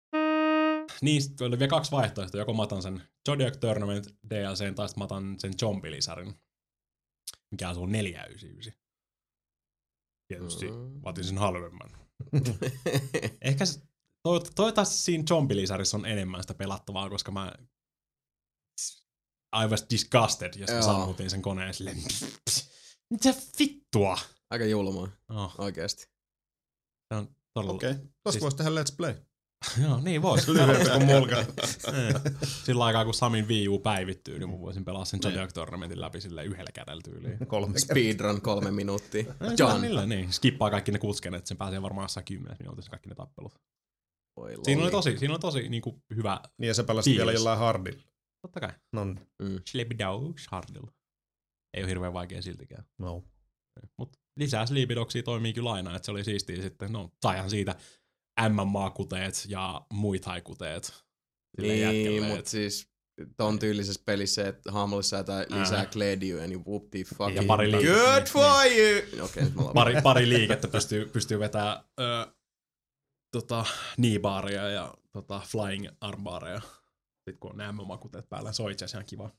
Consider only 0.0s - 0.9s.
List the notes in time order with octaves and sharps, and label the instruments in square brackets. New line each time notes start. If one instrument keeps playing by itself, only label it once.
[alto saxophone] D#4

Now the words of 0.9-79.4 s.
Niin, sit oli vielä kaksi vaihtoehtoa. Joko mä otan sen Zodiac Tournament DLCn tai sit mä otan sen Zombie-lisärin. Mikä on 499. Tietysti Mm. otin sen halvemman. Ehkä se, toi, toivottavasti siinä Zombie-lisärissa on enemmän sitä pelattavaa, koska mä I was disgusted, jos mä sammutin sen koneen silleen, mitä vittua? Aika julmaa, Oh, oikeesti. se on todella... Okei. Tosta Siis- voisi tehdä Let's Play. Joo, niin vois. Lyhyempi kuin mulka. Sillä aikaa, kun Samin Wii U päivittyy, niin mä voisin pelaa sen Zodiac Tournamentin läpi sille yhdellä kädellä tyyliin. Kolme Speedrun kolme minuuttia. John. John. Niillä, niin. Skippaa kaikki ne kutskenet, sen pääsee varmaan jossain 10 minuutissa kaikki ne tappelut. Oi Siinä oli tosi, siinä oli tosi niin kuin, hyvä, Niin ja se pelasi vielä jollain hardilla. totta kai. No, niin. Mm. Dogs Hardilla. Ei ole hirveän vaikea siltikään. no. Mutta lisää Sleepy Dogsia toimii kyllä aina, että se oli siistiä sitten. No, saihan siitä MMA-kuteet ja sille Niin, mutta siis ton tyylisessä pelissä, että hahmolle säätää lisää Ää. kledyä, niin whoop the fucking Ja pari liikettä, good niin, for you! Okei, nyt mä lopetan. pari, pari liikettä pystyy, pystyy vetämään ö, tota, kneebaaria ja tota, flying armbaaria. Sitten kun on nämä MMA-kuteet päällä, se on itse asiassa ihan kiva.